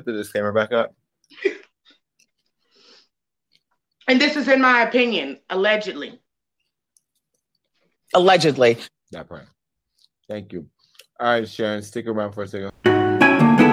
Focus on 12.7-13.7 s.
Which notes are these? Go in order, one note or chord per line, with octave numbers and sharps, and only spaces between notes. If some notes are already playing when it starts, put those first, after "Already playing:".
G#2 F#4
B1 C#4 E4 G5 G#5
D3 A#3
G#3 B3 E4 A4